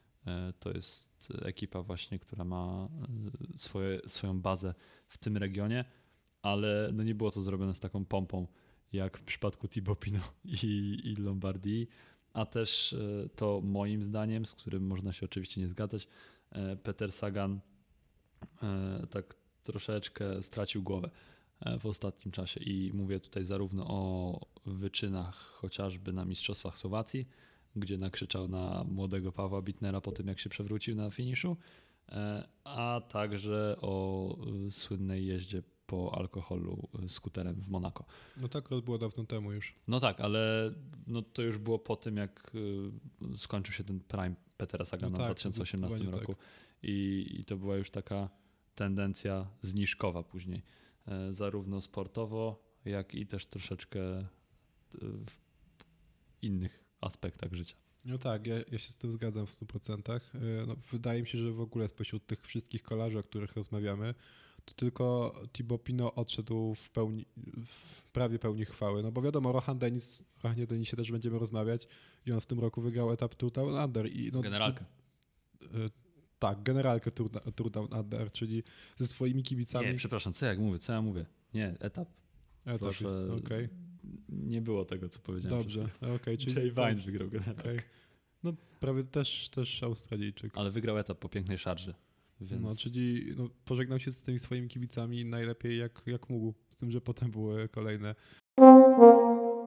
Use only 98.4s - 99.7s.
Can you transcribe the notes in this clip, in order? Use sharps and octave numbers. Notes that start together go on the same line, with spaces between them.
C4
A#3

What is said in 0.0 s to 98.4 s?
e, to jest ekipa właśnie, która ma swoje, swoją bazę w tym regionie, ale no nie było to zrobione z taką pompą, jak w przypadku Thibaut Pinot i, i Lombardii, a też to moim zdaniem, z którym można się oczywiście nie zgadzać, Peter Sagan tak troszeczkę stracił głowę. E, w ostatnim czasie. I mówię tutaj zarówno o wyczynach chociażby na Mistrzostwach Słowacji, gdzie nakrzyczał na młodego Pawła Bitnera po tym, jak się przewrócił na finiszu, e, a także o e, słynnej jeździe po alkoholu skuterem w Monako. No tak, to było dawno temu już. No tak, ale no to już było po tym, jak skończył się ten prime Petera Sagana no tak, w 2018 roku. Tak. I, I to była już taka tendencja zniżkowa później. E, zarówno sportowo, jak i też troszeczkę e, w innych aspektach życia. No tak, ja, ja się z tym zgadzam w 100%. E, no, wydaje mi się, że w ogóle spośród tych wszystkich kolarzy, o których rozmawiamy, to tylko Thibaut Pino odszedł w, pełni, w prawie pełni chwały. No bo wiadomo, Rohan Denis, Rohanie Denisie też będziemy rozmawiać i on w tym roku wygrał etap Tour Down Under. I no, Generalkę. Tak, generalkę Tour, Tour Down Under, czyli ze swoimi kibicami. Nie, przepraszam, co jak mówię, co ja mówię? Nie, etap. Etap Proszę, okej. Okay. nie było tego, co powiedziałem. Dobrze, okej. Okay, czyli Jay Vine wygrał generalnie. Okay. No prawie też, też Australijczyk. Ale wygrał etap po pięknej szarży. Więc... No, czyli no, pożegnał się z tymi swoimi kibicami najlepiej jak, jak mógł. Z tym, że potem były kolejne